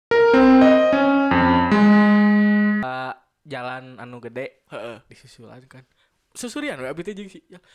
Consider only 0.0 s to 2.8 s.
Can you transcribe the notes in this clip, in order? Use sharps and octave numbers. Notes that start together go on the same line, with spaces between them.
A#4
C4
D#5
C#4
F2
G#3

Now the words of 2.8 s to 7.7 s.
jalan anu gede. Heeh. disusulan kan susurian we abdi teh jeung si ya